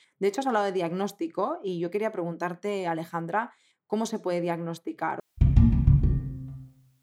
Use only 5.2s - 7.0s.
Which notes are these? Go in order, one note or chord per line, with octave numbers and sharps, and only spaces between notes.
C3
A#2
C3
C#3
C3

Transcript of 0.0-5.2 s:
De hecho, has hablado de diagnóstico y yo quería preguntarte, Alejandra, ¿cómo se puede diagnosticar?